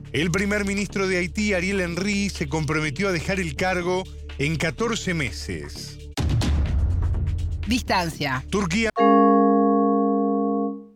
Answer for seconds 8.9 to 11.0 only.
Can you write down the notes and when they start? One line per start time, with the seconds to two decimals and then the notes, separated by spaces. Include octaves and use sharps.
8.96 G#3 C#4 G#4 A#4 F5 C#6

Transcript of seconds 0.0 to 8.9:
El primer ministro de Haití, Ariel Henry, se comprometió a dejar el cargo en 14 meses. Distancia. Turquía